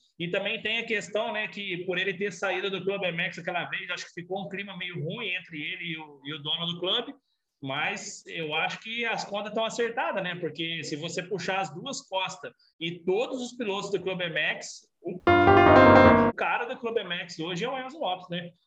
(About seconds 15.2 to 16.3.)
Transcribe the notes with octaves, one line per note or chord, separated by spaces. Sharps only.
G2 F4
G1 G4
F4
G1 D#4
C4
G1 A#3
C4
G1 A#3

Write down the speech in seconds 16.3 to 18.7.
cara do Clube MX hoje é o Enzo Lopes, né?